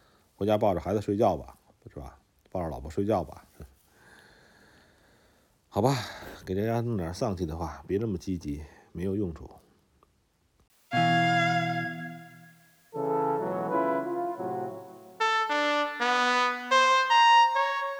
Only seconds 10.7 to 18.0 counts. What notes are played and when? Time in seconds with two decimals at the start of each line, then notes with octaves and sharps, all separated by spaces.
10.93 B2 E3 F5 G#6
12.95 C#3 E3 A4
13.39 C#2 B2 E3 F#3
13.70 C#3 C#4 E4 F4 B4
14.05 F4
14.37 A2 C3 F#3
15.20 A4
15.50 D4
16.01 B3
16.71 C5
17.11 A#5
17.55 C#5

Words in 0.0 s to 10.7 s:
回家抱着孩子睡觉吧，是吧？抱着老婆睡觉吧。好吧，给大家弄点丧气的话，别这么积极，没有用处。